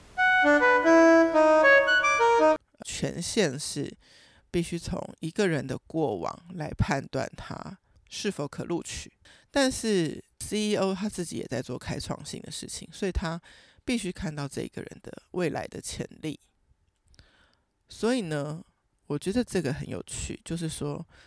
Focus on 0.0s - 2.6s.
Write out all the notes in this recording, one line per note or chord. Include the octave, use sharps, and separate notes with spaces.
F#5
D4
B4
E4
D#4
C#5
F#6
D6
A#4
D#4